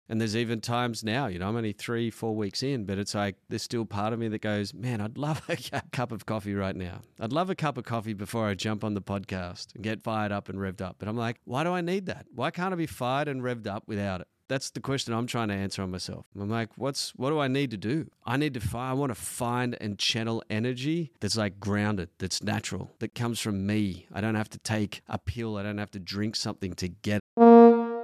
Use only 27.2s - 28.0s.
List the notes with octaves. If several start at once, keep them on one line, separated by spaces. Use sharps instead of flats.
A#3